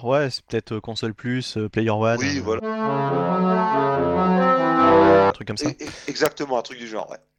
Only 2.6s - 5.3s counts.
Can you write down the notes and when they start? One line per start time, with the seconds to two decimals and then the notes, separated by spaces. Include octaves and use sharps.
2.61 A3
2.83 C#3
3.04 F2
3.27 F#3
3.48 A3
3.70 C#3
3.92 F2
4.14 F#3
4.35 C4
4.56 E3
4.79 G2
5.00 G3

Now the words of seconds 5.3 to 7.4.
un truc comme ça. Et- exactement, un truc du genre. Ouais.